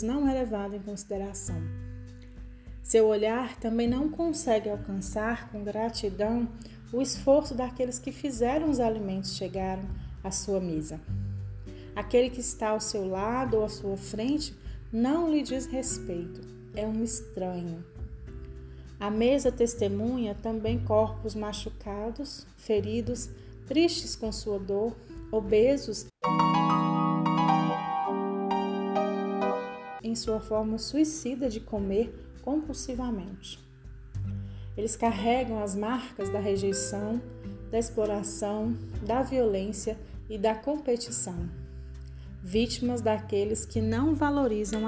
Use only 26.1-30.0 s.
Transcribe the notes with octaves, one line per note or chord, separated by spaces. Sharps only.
E3 G3 B3 D#4 A#5 C#6
A#5 C#6
G#5 B5
B5 D#6
A#5 C#6
G#5 B5
G5 A#5
G3 A#3 C#4 G4
G5 A#5
D#5 G5
B4 D#5